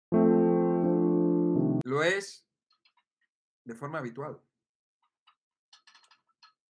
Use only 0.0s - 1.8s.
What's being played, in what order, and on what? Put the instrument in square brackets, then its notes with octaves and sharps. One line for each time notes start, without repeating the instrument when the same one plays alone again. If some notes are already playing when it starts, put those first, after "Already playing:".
[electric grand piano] F3 A3 C4
F3 A3 D4
C3 D#3